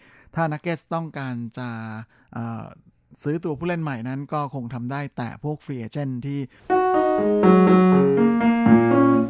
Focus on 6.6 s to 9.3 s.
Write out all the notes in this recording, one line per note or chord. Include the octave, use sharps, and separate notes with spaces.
F#4
D#4
G#3
F#3
F#3
C#3
A#3
A#3
A#2
C#4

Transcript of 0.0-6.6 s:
ถ้านักเก็ตต้องการจะ ซื้อตัวผู้เล่นใหม่นั้นก็คงทำได้แต่พวก free agent ที่